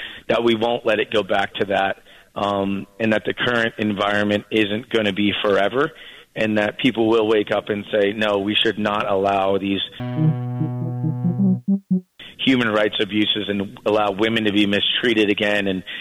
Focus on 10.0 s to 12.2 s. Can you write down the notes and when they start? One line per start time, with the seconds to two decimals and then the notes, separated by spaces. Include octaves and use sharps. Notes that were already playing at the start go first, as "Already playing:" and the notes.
Already playing: B2
10.16 D#3
10.60 D#3
10.81 E3
11.03 D#3
11.24 F3
11.39 G3
11.46 F#3
11.68 G3
11.91 F#3